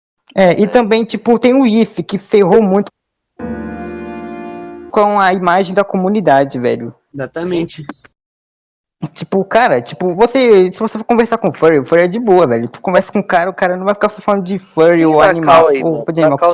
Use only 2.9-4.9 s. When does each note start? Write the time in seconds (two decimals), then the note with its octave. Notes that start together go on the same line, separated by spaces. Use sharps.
3.39 D#2 F3 A3 D4 F4 B4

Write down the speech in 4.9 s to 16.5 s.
com a imagem da comunidade, velho. Exatamente. Tipo, cara, tipo, você. Se você for conversar com o furry, o furry é de boa, velho. Tu conversa com o cara, o cara não vai ficar falando de furry Tem ou animal. aí, ou Na animal